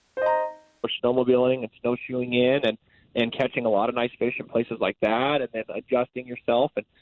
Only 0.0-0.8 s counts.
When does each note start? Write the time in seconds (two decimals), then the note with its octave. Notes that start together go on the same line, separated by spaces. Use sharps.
0.17 C5
0.22 D#5
0.26 A#5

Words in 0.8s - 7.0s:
are snowmobiling and snowshoeing in and and catching a lot of nice fish in places like that, and then adjusting yourself and